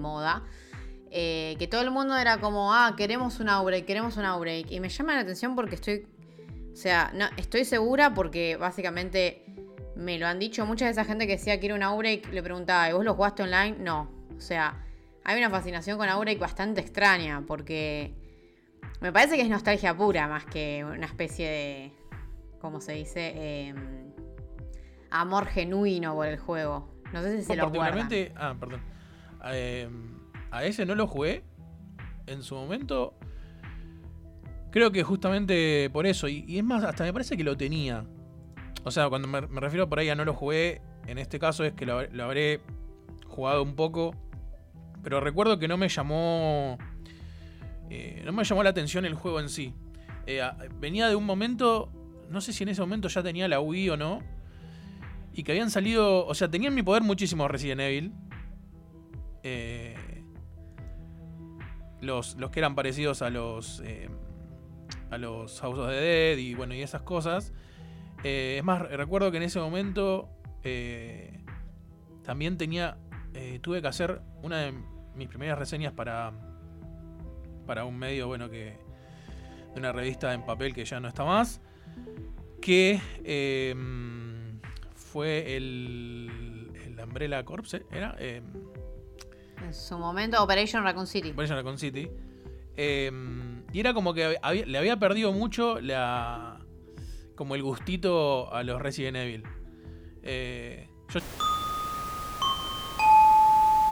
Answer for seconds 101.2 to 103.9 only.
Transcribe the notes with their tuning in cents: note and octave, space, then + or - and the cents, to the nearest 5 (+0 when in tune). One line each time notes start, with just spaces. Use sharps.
D#6 -5
C#6 -45
A5 -25